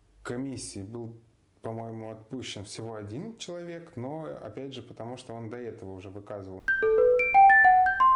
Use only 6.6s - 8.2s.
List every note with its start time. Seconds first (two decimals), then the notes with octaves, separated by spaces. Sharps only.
6.68 G6
6.83 A4
6.98 B4
7.19 D7
7.34 G5
7.50 A6
7.65 F#5
7.86 G6
8.00 C6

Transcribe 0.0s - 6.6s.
комиссии был по-моему, отпущен всего один человек, но, опять же, потому что он до этого уже выказывал